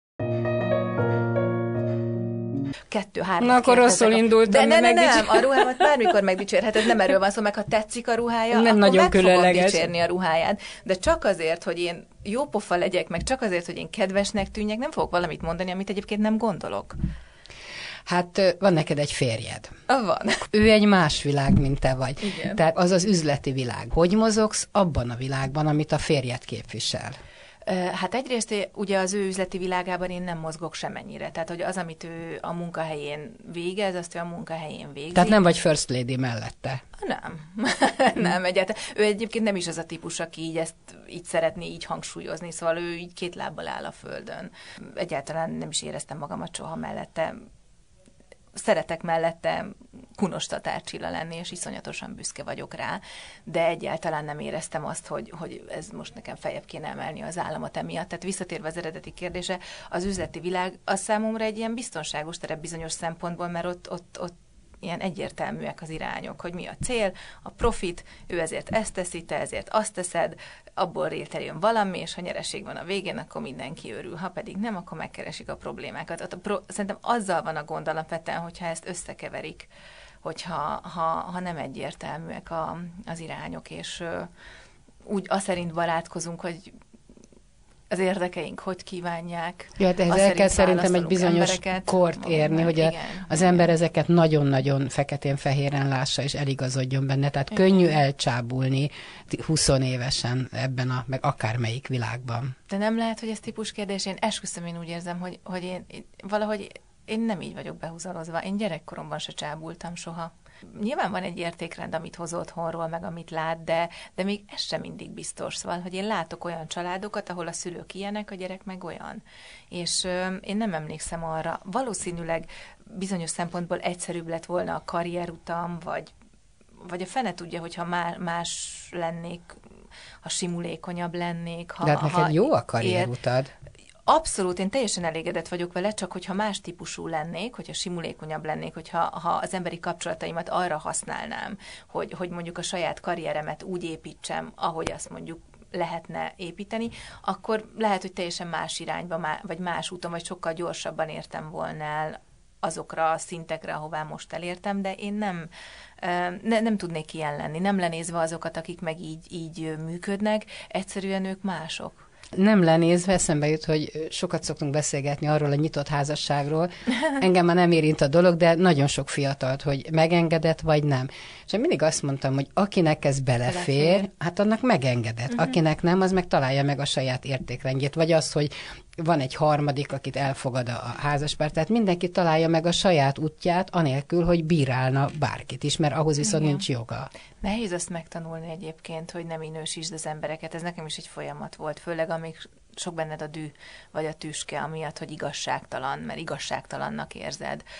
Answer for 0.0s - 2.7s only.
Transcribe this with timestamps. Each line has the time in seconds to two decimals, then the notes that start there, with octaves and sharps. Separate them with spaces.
0.19 A#2 D#5
0.45 D#5
0.58 F#3 D#5
0.71 C#5
0.98 A#2 A#4
1.36 F3 C#5
1.75 A#2 D#5
2.14 F#3
2.52 C#3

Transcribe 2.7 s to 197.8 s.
kettő-három. Na, akkor rosszul indultam. De ne, ne, nem, a ruhámat bármikor megdicsérheted, nem erről van szó, meg ha tetszik a ruhája, nem akkor nagyon meg különleges. fogom dicsérni a ruháját. De csak azért, hogy én jó pofa legyek, meg csak azért, hogy én kedvesnek tűnjek, nem fogok valamit mondani, amit egyébként nem gondolok. Hát van neked egy férjed. Van. Ő egy más világ, mint te vagy. Igen. Tehát az az üzleti világ. Hogy mozogsz abban a világban, amit a férjed képvisel? Hát egyrészt ugye az ő üzleti világában én nem mozgok semennyire. Tehát, hogy az, amit ő a munkahelyén végez, azt ő a munkahelyén végzi. Tehát nem vagy first lady mellette? Nem. nem, egyáltalán. Ő egyébként nem is az a típus, aki így ezt így szeretné így hangsúlyozni, szóval ő így két lábbal áll a földön. Egyáltalán nem is éreztem magamat soha mellette szeretek mellette kunos lenni, és iszonyatosan büszke vagyok rá, de egyáltalán nem éreztem azt, hogy, hogy ez most nekem fejebb kéne emelni az államat emiatt. Tehát visszatérve az eredeti kérdése, az üzleti világ az számomra egy ilyen biztonságos terep bizonyos szempontból, mert ott, ott, ott ilyen egyértelműek az irányok, hogy mi a cél, a profit, ő ezért ezt teszi, te ezért azt teszed, abból létrejön valami, és ha nyereség van a végén, akkor mindenki örül. Ha pedig nem, akkor megkeresik a problémákat. A pro- Szerintem azzal van a gond alapvetően, hogyha ezt összekeverik, hogyha ha, ha nem egyértelműek a, az irányok, és úgy azt szerint barátkozunk, hogy az érdekeink hogy kívánják. Ja, hát ehhez el kell szerintem egy bizonyos kort érni, hogy igen, az igen. ember ezeket nagyon-nagyon feketén-fehéren lássa és eligazodjon benne. Tehát igen. könnyű elcsábulni 20 évesen ebben a, meg akármelyik világban. De nem lehet, hogy ez típus kérdés. Én esküszöm, én úgy érzem, hogy, hogy én, én valahogy én nem így vagyok behúzalozva. Én gyerekkoromban se csábultam soha. Nyilván van egy értékrend, amit hoz otthonról, meg amit lát, de, de még ez sem mindig biztos. Szóval, hogy én látok olyan családokat, ahol a szülők ilyenek, a gyerek meg olyan. És ö, én nem emlékszem arra. Valószínűleg bizonyos szempontból egyszerűbb lett volna a karrierutam, vagy, vagy a fene tudja, hogyha má, más lennék, ha simulékonyabb lennék. Ha, de hát neked ha jó a karrierutad. Ér, Abszolút, én teljesen elégedett vagyok vele, csak hogyha más típusú lennék, hogyha simulékonyabb lennék, hogyha ha az emberi kapcsolataimat arra használnám, hogy, hogy mondjuk a saját karrieremet úgy építsem, ahogy azt mondjuk lehetne építeni, akkor lehet, hogy teljesen más irányba, vagy más úton, vagy sokkal gyorsabban értem volna el azokra a szintekre, ahová most elértem, de én nem, ne, nem tudnék ilyen lenni, nem lenézve azokat, akik meg így, így működnek, egyszerűen ők mások nem lenézve eszembe jut, hogy sokat szoktunk beszélgetni arról a nyitott házasságról. Engem már nem érint a dolog, de nagyon sok fiatalt, hogy megengedett vagy nem. És én mindig azt mondtam, hogy akinek ez belefér, belefér. hát annak megengedett. Uh-huh. Akinek nem, az meg találja meg a saját értékrendjét. Vagy az, hogy van egy harmadik, akit elfogad a házaspár, tehát mindenki találja meg a saját útját, anélkül, hogy bírálna bárkit is, mert ahhoz viszont Igen. nincs joga. Nehéz ezt megtanulni egyébként, hogy nem minősítsd az embereket, ez nekem is egy folyamat volt, főleg amíg sok benned a dű, vagy a tüske, amiatt, hogy igazságtalan, mert igazságtalannak érzed